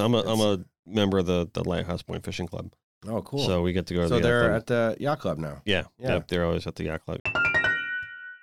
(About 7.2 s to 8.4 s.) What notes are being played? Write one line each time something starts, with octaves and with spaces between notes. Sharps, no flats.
E7
F6
D7
A#6
F#6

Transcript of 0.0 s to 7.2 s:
I'm a I'm a member of the, the Lighthouse Point Fishing Club. oh, cool. So we get to go to So the they're club. at the yacht club now. yeah, yeah. Yep, they're always at the yacht club.